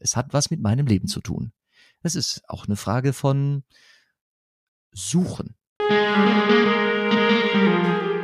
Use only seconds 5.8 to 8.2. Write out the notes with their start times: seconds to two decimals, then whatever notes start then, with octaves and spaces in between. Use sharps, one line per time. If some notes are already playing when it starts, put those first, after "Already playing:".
Already playing: G#4
5.90 G#3
6.15 G3
6.26 A#3
6.33 G#3
6.49 A#3
6.65 G#3 A#4
7.11 A#3
7.17 G#3
7.29 A#3
7.41 G#3
7.54 G3
7.67 F3 G#4
7.83 G#4
8.01 G4